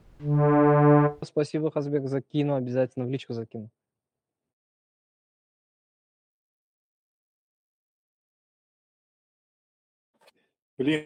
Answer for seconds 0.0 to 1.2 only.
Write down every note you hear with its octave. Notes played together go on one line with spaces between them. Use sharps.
D3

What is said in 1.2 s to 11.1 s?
спасибо, Хазбек, закину, обязательно в личку закину. Блин,